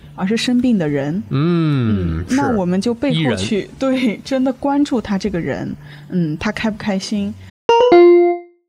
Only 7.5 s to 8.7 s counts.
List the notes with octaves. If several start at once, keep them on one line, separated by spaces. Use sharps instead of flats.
A#4
B4
F4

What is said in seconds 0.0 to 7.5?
而是生病的人。嗯，是那我们就背后去对真的关注他这个人，嗯，他开不开心？